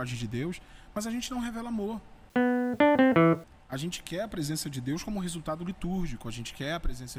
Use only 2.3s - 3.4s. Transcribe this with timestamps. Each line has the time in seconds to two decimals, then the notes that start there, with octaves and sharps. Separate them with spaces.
2.36 B3
2.80 D4
2.99 C4
3.16 E3